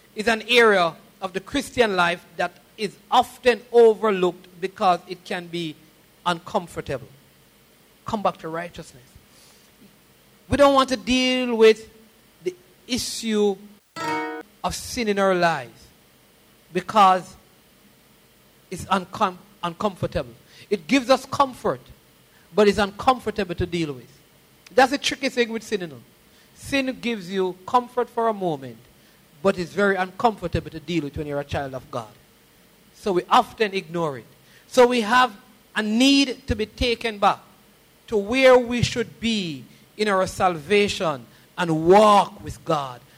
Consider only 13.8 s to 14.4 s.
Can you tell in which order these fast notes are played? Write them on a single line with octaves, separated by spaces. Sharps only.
E4 A#4 D#4 F#4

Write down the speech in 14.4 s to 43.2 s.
of sin in our lives because it's uncom- uncomfortable. It gives us comfort, but it's uncomfortable to deal with. That's the tricky thing with sin. Sin gives you comfort for a moment, but it's very uncomfortable to deal with when you're a child of God. So we often ignore it. So we have a need to be taken back to where we should be in our salvation and walk with God.